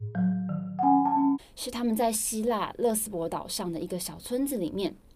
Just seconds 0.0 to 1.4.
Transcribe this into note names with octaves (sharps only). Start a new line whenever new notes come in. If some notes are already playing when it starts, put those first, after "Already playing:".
Already playing: A2
F#3
D#3
F#5
C#4 G#5
A5
C#4